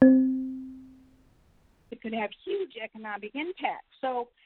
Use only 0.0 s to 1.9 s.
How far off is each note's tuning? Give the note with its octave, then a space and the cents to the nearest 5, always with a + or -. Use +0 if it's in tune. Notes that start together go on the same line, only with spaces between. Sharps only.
C4 -5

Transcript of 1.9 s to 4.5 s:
It could have huge economic impact. So